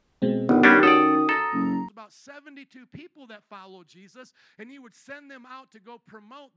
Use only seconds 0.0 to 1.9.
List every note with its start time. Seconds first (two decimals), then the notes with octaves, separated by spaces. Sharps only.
0.22 B2 G#3 C4
0.49 G1 D#3 B3
0.63 G3 C#4 D4 G4
0.83 C#4 F#4 A4 D5 D#6
1.29 A4 A#5
1.53 F#1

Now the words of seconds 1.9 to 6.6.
about 72 people that followed Jesus, and he would send them out to go promote